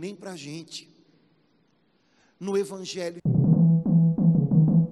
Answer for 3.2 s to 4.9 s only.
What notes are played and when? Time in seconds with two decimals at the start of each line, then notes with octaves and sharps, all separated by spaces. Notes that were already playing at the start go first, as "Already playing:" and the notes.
3.25 B2
3.34 C#3
3.44 D#3
3.53 E3
3.86 E3
4.18 E3
4.35 C#3
4.51 D#3
4.68 E3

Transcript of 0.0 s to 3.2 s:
nem para a gente. No Evangelho